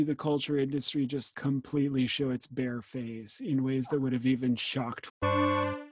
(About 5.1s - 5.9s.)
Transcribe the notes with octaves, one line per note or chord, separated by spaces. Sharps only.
G2 D4 C5 C#6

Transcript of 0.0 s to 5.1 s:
the culture industry just completely show its bare face in ways that would have even shocked